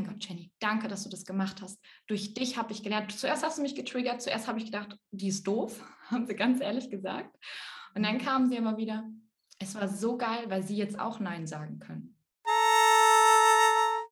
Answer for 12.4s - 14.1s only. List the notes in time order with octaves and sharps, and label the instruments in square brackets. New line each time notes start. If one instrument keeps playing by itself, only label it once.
[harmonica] A4 A#5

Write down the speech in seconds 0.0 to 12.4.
Gott, Jenny, danke, dass du das gemacht hast. Durch dich habe ich gelernt. Zuerst hast du mich getriggert, zuerst habe ich gedacht, die ist doof, haben sie ganz ehrlich gesagt. Und dann kamen sie immer wieder, es war so geil, weil sie jetzt auch Nein sagen können.